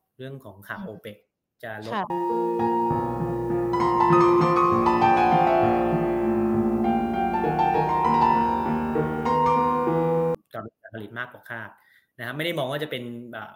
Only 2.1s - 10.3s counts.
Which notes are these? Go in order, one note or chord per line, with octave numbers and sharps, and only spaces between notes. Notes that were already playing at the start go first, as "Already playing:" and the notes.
Already playing: F3 G#5 A#5
A#3
A#2 G#5 A#5
B1
F3
F3
B5
F3 A#5 C6
A5 B5
F3 D#6
C6 D6
F3 C6 D6
C#6 D#6
A#1
A5 B5
A#1 G5 A5
F#5 G#5
F3 F5 G5
E5 F#5
A#1
F3
A2
A#1
D#2 F5 G5
F#3 F5 G5
A5
D#3 F#5 G#5
G5 A5
D#3 G#5 A#5
A#5 C6
D#2 B5
A#5
A5 B5
D#2
D#2
D#3
B3 A#5 C6
C6 D6
B3
E3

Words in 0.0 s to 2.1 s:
เรื่องของข่าวโอเปกจะลด